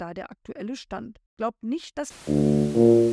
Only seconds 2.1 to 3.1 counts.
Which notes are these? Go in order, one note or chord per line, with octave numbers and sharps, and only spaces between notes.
D2
A#2